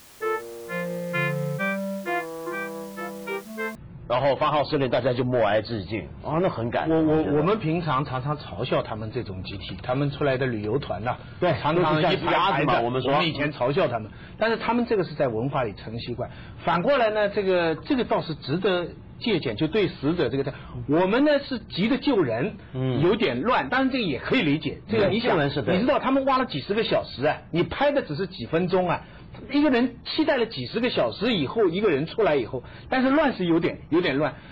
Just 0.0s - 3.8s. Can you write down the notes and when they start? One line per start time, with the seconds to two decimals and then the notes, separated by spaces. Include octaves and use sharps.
0.21 A#2 F4 A4
0.67 F3 F4
1.13 D3 F4
1.59 G3 G4
2.05 E3 F4
2.46 F4
2.51 G3 G4
2.96 E3 F4 A4
3.27 G4 A#4
3.42 A3
3.58 A4 C5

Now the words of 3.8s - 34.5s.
然后发号施令，大家就默哀致敬啊，那很感。我我我们平常常常嘲笑他们这种集体，他们出来的旅游团呐，对，常常一排子嘛。我们说，我们以前嘲笑他们，但是他们这个是在文化里成习惯。反过来呢，这个这个倒是值得借鉴，就对死者这个，我们呢是急着救人，嗯，有点乱，当然这个也可以理解。这个你想，你知道他们挖了几十个小时啊，你拍的只是几分钟啊。一个人期待了几十个小时以后，一个人出来以后，但是乱是有点有点乱，